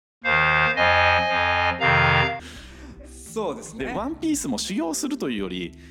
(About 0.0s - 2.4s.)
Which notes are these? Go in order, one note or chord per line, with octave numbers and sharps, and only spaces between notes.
D#2 D#3 C5 F5
F2 F3 D#5 G#5
F2 F3
F2 C3 D#3 F5 A#5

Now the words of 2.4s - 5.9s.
そうですね。で「ワンピースも修行するというより